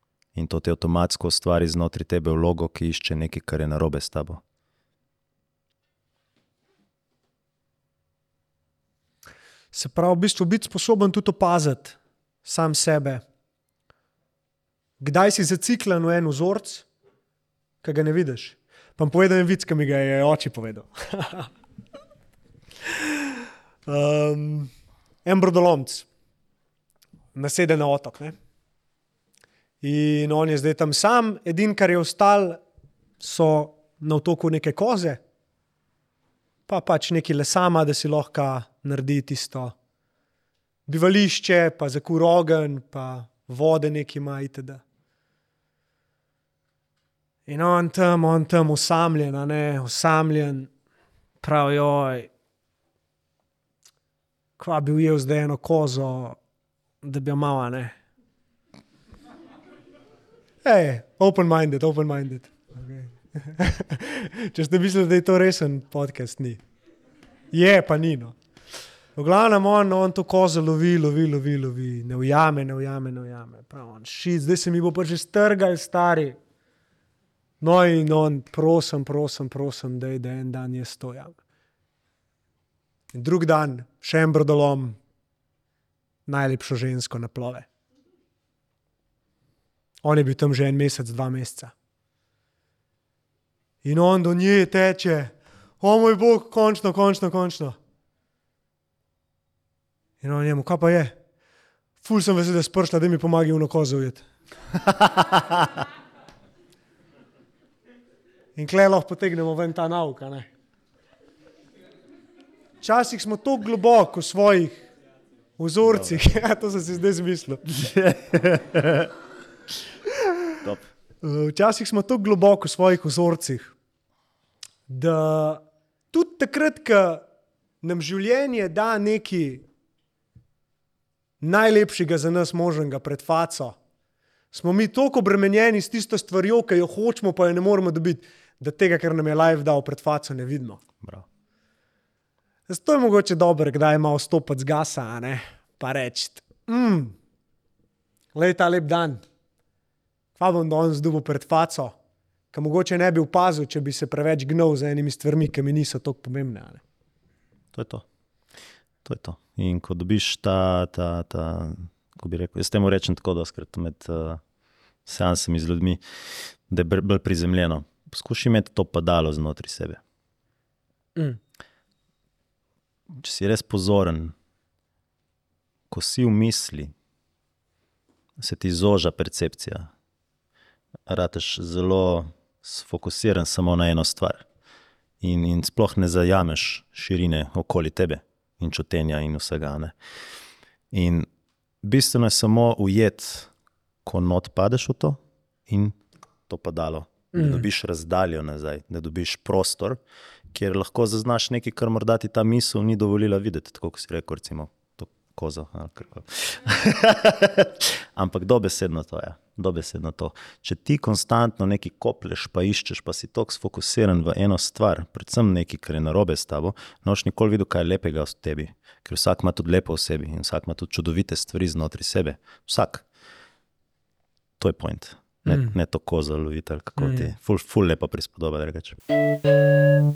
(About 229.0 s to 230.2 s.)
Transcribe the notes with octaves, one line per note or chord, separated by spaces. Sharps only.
D3 E5
D3 C#5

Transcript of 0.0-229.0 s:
In to ti avtomatsko ustvari znotraj tebe vlogo, ki išče nekaj, kar je narobe s tabo. Se pravi, v bistvu biti sposoben tudi opaziti sam sebe. Kdaj si zaciklen v en vzorec, ki ga ne vidiš. Pa vam povedal en vic, ki mi ga je oče povedal. um, en brodolomc, nasede na otok. Ne? In on je zdaj tam sam, edin, kar je ostal, so na otoku neke koze, pa pač neki lesama, da si lahko naredi tisto bivališče, pa za kur ogen, pa vode neki ima itd. In on tam, on tam usamljen, a ne, usamljen, prav joj. Kva bi ujel zdaj eno kozo, da bi jo malo, a ne. Hej, open-minded, open-minded. Če ste mislili, da je to resen podcast, ni. Je, pa ni. No. V glavnem on, on to kozo lovi, lovi, lovi, lovi, ne ujame, ne ujame, ne ujame. On, šit, zdaj se mi bo pa že strgal, stari. No, in on, prosim, prosim, prosim, da je en dan jaz to jam. In drug dan, še en brodolom, najlepšo žensko na plove. On je bil tam že en mesec, dva meseca. In on do nje teče, o moj bog, končno, končno, končno. In on njemu, kaj pa je? Ful sem vesel, da si prišla, da mi pomagajo v kozo ujeti. In klej lahko potegnemo ven ta nauka. Ne? Včasih smo tako globoko v svojih vzorcih, ja, to sem si zdaj zmislil. Top. Včasih smo tako globoko v svojih vzorcih, da tudi takrat, ko nam življenje da nekaj najlepšega za nas možnega pred faco, smo mi toliko obremenjeni s tisto stvarjo, ki jo hočemo, pa jo ne moremo dobiti, da tega, kar nam je life dal pred faco, ne vidimo. Zato je mogoče dobro, kdaj malo stopiti z gasa, pa reči, mm, le ta lep dan, kva bom danes dobil pred faco, ki mogoče ne bi opazil, če bi se preveč gnil za enimi stvarmi, ki mi niso tako pomembne. a ne. To je to. to, je to. In ko dobiš ta, ta, ta ko bi rekel, jaz temu rečem tako, da skrat med uh, seansami z ljudmi, da je bolj prizemljeno. Poskušaj imeti to padalo znotraj sebe. Mm. Če si res pozoren, ko si v misli, se ti zoža percepcija. Rateš zelo sfokusiran samo na eno stvar. In, in sploh ne zajameš širine okoli tebe in čutenja in vsega. Ne. In bistveno je samo ujet, ko not padeš v to in to padalo. Da dobiš razdaljo nazaj, da dobiš prostor, kjer lahko zaznaš nekaj, kar morda ti ta misel ni dovolila videti, tako kot si rekel, recimo to kozo. ali. Ampak dobesedno to je. Dobesedno to. Če ti konstantno nekaj koplješ, pa iščeš, pa si tako sfokusiran v eno stvar, predvsem nekaj, kar je narobe s tabo, noč nikoli videl, kaj je lepega v tebi. Ker vsak ima tudi lepo v sebi in vsak ima tudi čudovite stvari znotraj sebe. Vsak. To je point. Ne, mm. ne to kozo loviti, ali kako mm. ti. Ful, ful lepa prispodoba, da rečem.